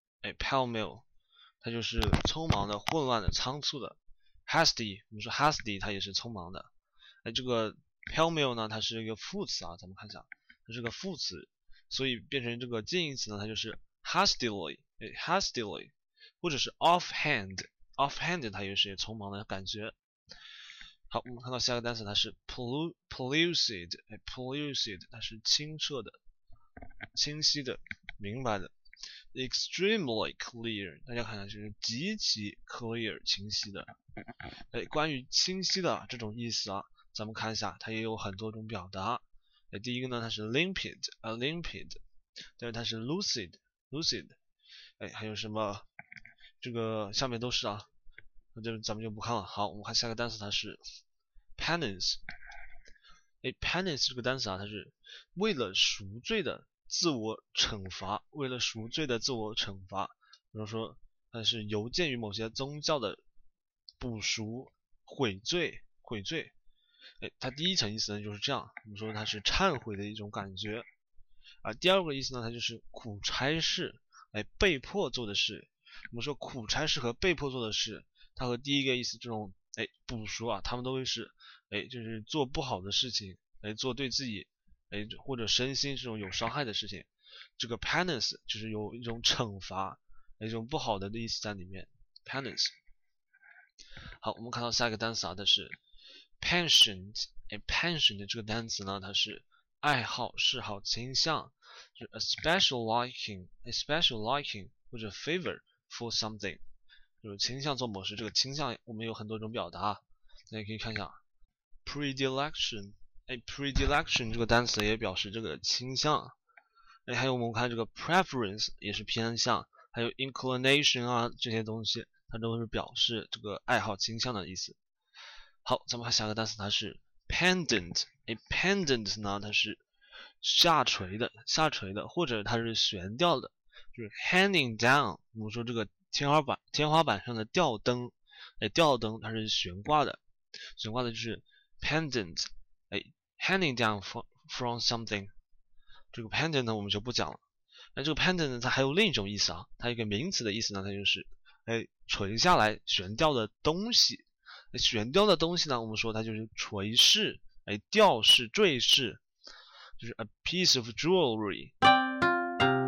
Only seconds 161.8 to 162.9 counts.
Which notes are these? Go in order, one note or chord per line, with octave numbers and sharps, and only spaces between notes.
C4 D5 G5
F4
C3 F5 A#5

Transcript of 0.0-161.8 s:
哎，pale mail，它就是匆忙的、混乱的、仓促的。hasty，我们说 hasty，它也是匆忙的。哎，这个 pale male 呢，它是一个副词啊，咱们看一下，它是个副词，所以变成这个近义词呢，它就是 hastily，哎，hastily，或者是 offhand，offhand 它也是匆忙的感觉。好，我们看到下个单词，它是 pellucid，哎，pellucid，它是清澈的、清晰的、明白的。extremely clear，大家看一下，就是极其 clear，清晰的。哎，关于清晰的这种意思啊，咱们看一下，它也有很多种表达。哎，第一个呢，它是 limpid，a limpid，但是它是 lucid，lucid。哎，还有什么？这个下面都是啊。那就咱们就不看了。好，我们看下个单词，它是 penance。哎，penance 这个单词啊，它是 为了赎罪的自我惩罚，为了赎罪的自我惩罚。比如说，它是由鉴于某些宗教的补赎、悔罪、悔罪。哎，它第一层意思呢就是这样，我们说它是忏悔的一种感觉。啊，第二个意思呢，它就是苦差事，哎，被迫做的事。我们说苦差事和被迫做的事。它和第一个意思这种哎补赎啊，他们都会是哎就是做不好的事情，哎做对自己哎或者身心这种有伤害的事情。这个 penance 就是有一种惩罚，一种不好的的意思在里面。penance。好，我们看到下一个单词啊，它是 pension。哎，pension 的这个单词呢，它是 爱好、嗜好、倾向，就是 a special liking，a special liking 或者 favor for something。就是倾向做某事，这个倾向我们有很多种表达，大家可以看一下，predilection，哎，predilection 这个单词也表示这个倾向，哎，还有我们看这个 preference 也是偏向，还有 inclination 啊这些东西，它都是表示这个爱好倾向的意思。好，咱们看下个单词，它是 pendant。A，pendant 呢，它是 下垂的，下垂的，或者它是悬吊的，就是 hanging down，我们说这个。天花板天花板上的吊灯，哎，吊灯它是悬挂的，悬挂的就是 pendant，哎，hanging down from from something。这个 pendant 呢，我们就不讲了。那这个 pendant 呢，它还有另一种意思啊，它一个名词的意思呢，它就是 哎垂下来悬吊的东西。悬吊的东西呢，我们说它就是垂饰，哎，吊饰、坠饰，就是 a piece of jewelry。